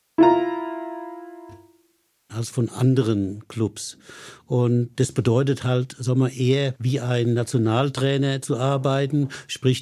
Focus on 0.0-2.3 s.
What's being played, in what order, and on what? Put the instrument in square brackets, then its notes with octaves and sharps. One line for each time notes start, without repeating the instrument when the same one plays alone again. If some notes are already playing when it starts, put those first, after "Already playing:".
[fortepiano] E4 F4 A#5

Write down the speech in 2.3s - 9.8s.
als von anderen Clubs. Und das bedeutet halt, sagen wir, eher wie ein Nationaltrainer zu arbeiten, sprich